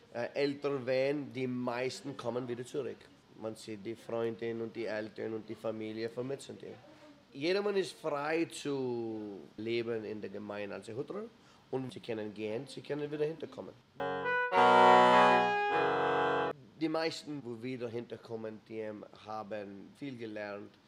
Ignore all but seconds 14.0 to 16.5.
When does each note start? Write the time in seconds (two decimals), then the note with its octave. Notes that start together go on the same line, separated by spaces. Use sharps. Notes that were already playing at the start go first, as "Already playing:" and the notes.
Already playing: F#2 C#3 F#3
14.23 B4
14.53 B2 F#3 A#4
15.12 G#4
15.71 F#2 C#3 E3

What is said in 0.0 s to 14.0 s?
äh, älter werden, die meisten kommen wieder zurück. Man sieht die Freundin und die Eltern und die Familie vermissen die. Jedermann ist frei zu leben in der Gemeinde als Hutterer und sie können gehen, sie können wieder hinterkommen.